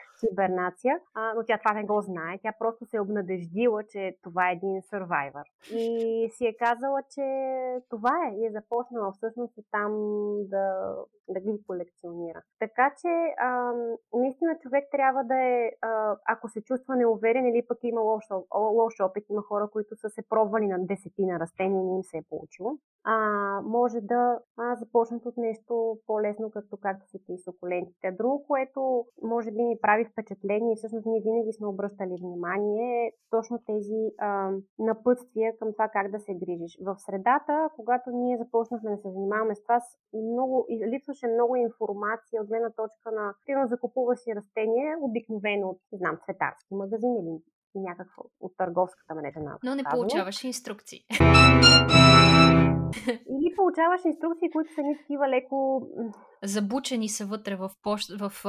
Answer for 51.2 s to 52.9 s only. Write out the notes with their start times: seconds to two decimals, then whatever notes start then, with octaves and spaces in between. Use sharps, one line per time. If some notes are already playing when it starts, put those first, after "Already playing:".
Already playing: E2 C3 E3
51.34 E6
51.62 F6
51.91 E2 C3 E3 E6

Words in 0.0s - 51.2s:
хибернация, а, но тя това не го знае. Тя просто се е обнадеждила, че това е един сървайвър. И си е казала, че това е и е започнала всъщност там да, да ги колекционира. Така че а, наистина човек трябва да е, а, ако се чувства неуверен или пък има лош, лош опит, има хора, които са се пробвали на десетина растения не им се е получило а, може да а, започнат от нещо по-лесно, като както си и сукулентите. Друго, което може би ми прави впечатление и всъщност ние винаги сме обръщали внимание, е точно тези а, напътствия към това как да се грижиш. В средата, когато ние започнахме да се занимаваме с това, много, липсваше много информация от гледна точка на, примерно, закупува си растение, обикновено от, знам, цветарски магазин или някакво от търговската мрежа на Но не получаваш инструкции.